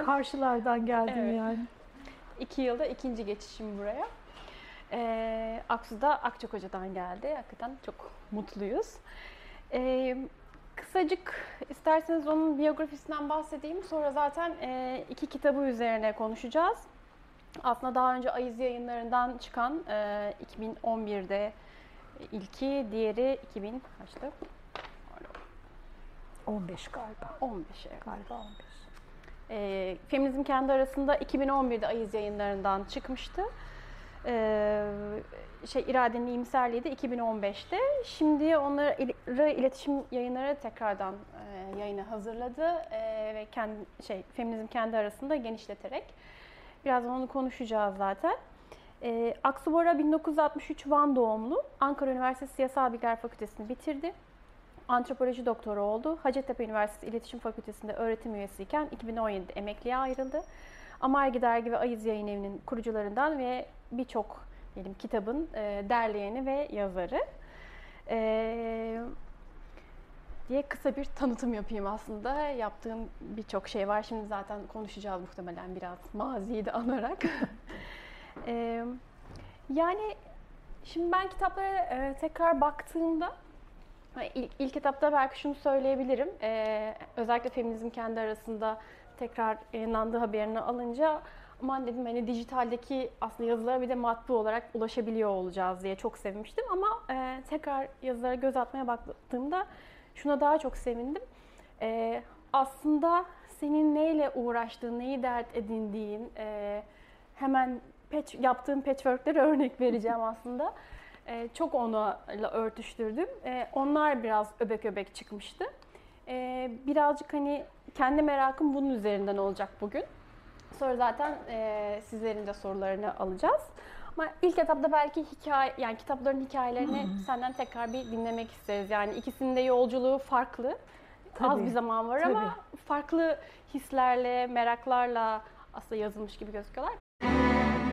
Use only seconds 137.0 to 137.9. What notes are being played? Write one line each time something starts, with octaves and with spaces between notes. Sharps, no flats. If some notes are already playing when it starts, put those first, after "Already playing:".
D2 E3 B3 C4